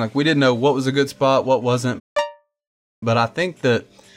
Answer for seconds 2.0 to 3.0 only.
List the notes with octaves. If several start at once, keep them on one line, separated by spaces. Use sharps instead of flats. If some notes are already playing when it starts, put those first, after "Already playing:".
D5 A#5